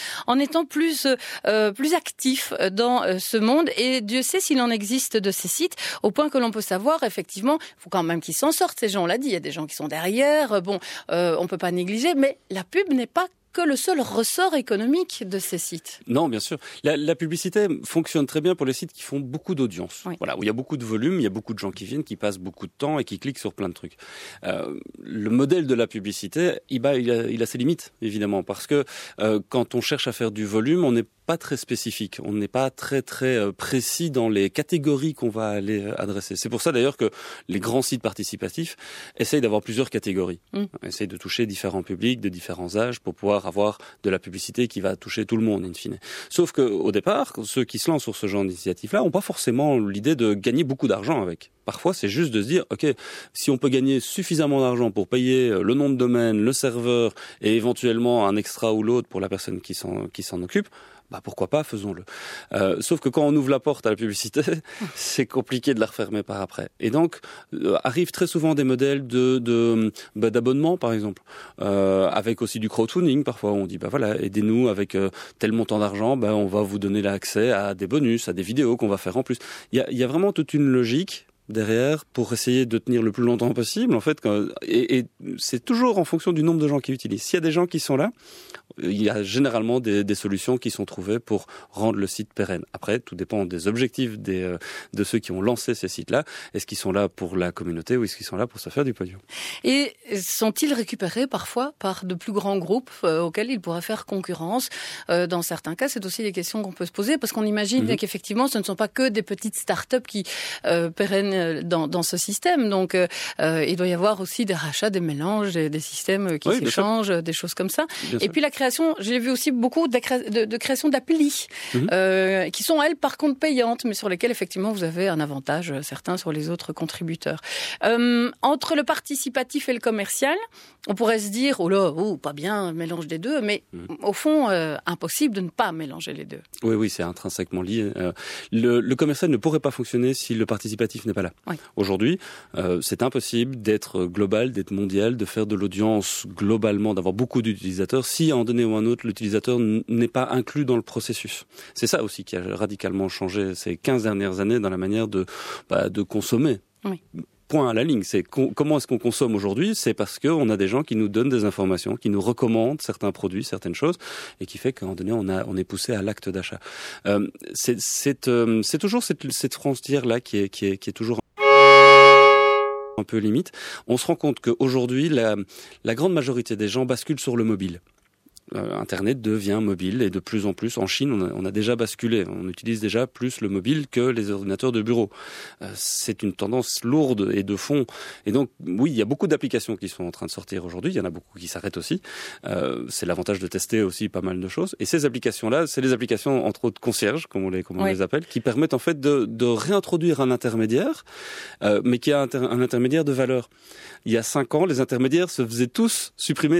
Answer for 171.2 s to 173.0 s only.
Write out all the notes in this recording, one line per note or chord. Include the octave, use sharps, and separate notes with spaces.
G#4 C#5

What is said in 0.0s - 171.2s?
en, étant plus euh, plus actif dans euh, ce monde. Et Dieu sait s'il en existe de ces sites, au point que l'on peut savoir effectivement, il faut quand même qu'ils s'en sortent. Ces gens, on l'a dit, il y a des gens qui sont derrière. Bon, euh, on peut pas négliger, mais la pub n'est pas que le seul ressort économique de ces sites. Non, bien sûr. La, la publicité fonctionne très bien pour les sites qui font beaucoup d'audience. Voilà, où il y a beaucoup de volume, il y a beaucoup de gens qui viennent, qui passent beaucoup de temps et qui cliquent sur plein de trucs. Euh, le modèle de la publicité, il, a, il a ses limites, évidemment, parce que euh, quand on cherche à faire du volume, on n'est pas très spécifique. On n'est pas très très euh, précis dans les catégories qu'on va aller adresser. C'est pour ça d'ailleurs que les grands sites participatifs essayent d'avoir plusieurs catégories, mmh. essayent de toucher différents publics de différents âges pour pouvoir avoir de la publicité qui va toucher tout le monde in fine. Sauf que au départ, ceux qui se lancent sur ce genre d'initiative-là n'ont pas forcément l'idée de gagner beaucoup d'argent avec. Parfois, c'est juste de se dire, OK, si on peut gagner suffisamment d'argent pour payer euh, le nom de domaine, le serveur et éventuellement un extra ou l'autre pour la personne qui s'en occupe, bah pourquoi pas, faisons-le. Euh, sauf que quand on ouvre la porte à la publicité, c'est compliqué de la refermer par après. Et donc euh, arrivent très souvent des modèles de, de bah, d'abonnement, par exemple, euh, avec aussi du crowdfunding. Parfois, on dit bah voilà, aidez-nous avec euh, tel montant d'argent, bah, on va vous donner l'accès à des bonus, à des vidéos qu'on va faire en plus. Il y a, y a vraiment toute une logique derrière pour essayer de tenir le plus longtemps possible en fait et, et c'est toujours en fonction du nombre de gens qui utilisent s'il y a des gens qui sont là il y a généralement des, des, solutions qui sont trouvées pour rendre le site pérenne. Après, tout dépend des objectifs des, euh, de ceux qui ont lancé ces sites-là. Est-ce qu'ils sont là pour la communauté ou est-ce qu'ils sont là pour se faire du pognon? Et sont-ils récupérés parfois par de plus grands groupes euh, auxquels ils pourraient faire concurrence? Euh, Dans certains cas, c'est aussi des questions qu'on peut se poser parce qu'on imagine mm qu'effectivement, ce ne sont pas que des petites start-up qui euh, pérennent dans, dans, ce système. Donc, il doit y avoir aussi des rachats, des mélanges, des, des systèmes qui s'échangent, des choses comme ça. Et puis la création j'ai vu aussi beaucoup de, création d'applis mhm. euh, qui sont elles par contre payantes, mais sur lesquelles effectivement vous avez un avantage euh, certain sur les autres contributeurs. Euh, entre le participatif et le commercial, on pourrait se dire oh là, oh, pas bien mélange des deux, mais mhm. au fond euh, impossible de ne pas mélanger les deux. Oui, oui, c'est intrinsèquement lié. Euh, le, le, commercial ne pourrait pas fonctionner si le participatif n'est pas là. Aujourd'hui, euh, c'est impossible d'être global, d'être mondial, de faire de l'audience globalement, d'avoir beaucoup d'utilisateurs si à un donné ou à un autre l'utilisateur n'est pas inclus dans le processus. C'est ça aussi qui a radicalement changé ces 15 dernières années dans la manière de, bah, de consommer. Oui point à la ligne. C'est comment est-ce qu'on consomme aujourd'hui? C'est parce qu'on a des gens qui nous donnent des informations, qui nous recommandent certains produits, certaines choses, et qui fait qu'à un moment donné, on, a, on est poussé à l'acte d'achat. Euh, c'est euh, toujours cette, cette frontière-là qui est, qui, est, qui est toujours